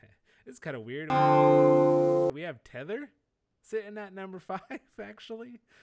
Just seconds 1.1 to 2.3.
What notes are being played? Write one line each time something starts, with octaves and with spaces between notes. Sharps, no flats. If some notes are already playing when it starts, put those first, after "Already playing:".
Already playing: D3 F3 C4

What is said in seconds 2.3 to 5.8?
We have Tether sitting at number five, actually,